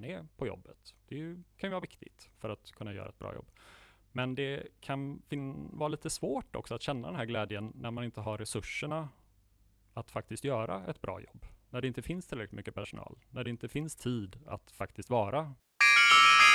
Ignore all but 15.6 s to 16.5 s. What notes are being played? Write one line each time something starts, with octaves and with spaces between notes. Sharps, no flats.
D6 G#6 A#6 C7 D7 D#7
F6 C#7 F#7
D6 E6 C#7 F7 G7
D7 D#7
D#6 G#6 C7 D7 D#7 F7